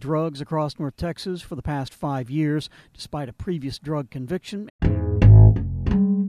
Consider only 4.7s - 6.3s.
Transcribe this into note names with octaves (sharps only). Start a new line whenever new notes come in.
E2 G#2
G#1
F1
G3 G#3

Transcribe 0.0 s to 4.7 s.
drugs across North Texas for the past five years, despite a previous drug conviction